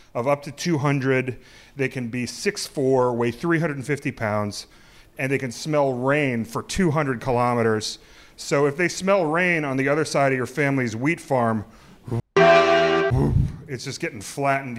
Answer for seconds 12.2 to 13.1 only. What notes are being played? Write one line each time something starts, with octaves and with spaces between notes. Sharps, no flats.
E2 G4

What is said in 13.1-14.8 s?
it's just getting flattened.